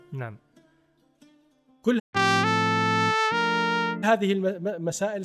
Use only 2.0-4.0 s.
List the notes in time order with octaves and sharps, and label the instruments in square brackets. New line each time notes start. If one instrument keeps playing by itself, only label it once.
[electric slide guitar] A2 F3 C4 [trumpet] G4
[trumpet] A4
[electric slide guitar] F3 A3 D4 [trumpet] A#4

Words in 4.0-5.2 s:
هذه المسائل